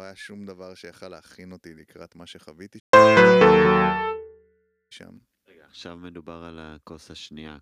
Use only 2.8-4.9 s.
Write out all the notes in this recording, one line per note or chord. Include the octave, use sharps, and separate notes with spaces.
A2 C5
F#3 B4
D#2 A4
F#3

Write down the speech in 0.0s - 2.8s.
היה שום דבר שיכל להכין אותי לקראת מה שחוויתי